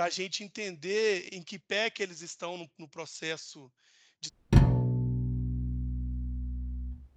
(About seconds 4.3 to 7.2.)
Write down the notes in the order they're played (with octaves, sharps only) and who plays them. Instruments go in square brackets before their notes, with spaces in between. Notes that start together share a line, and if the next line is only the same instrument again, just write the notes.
[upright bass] B1 D4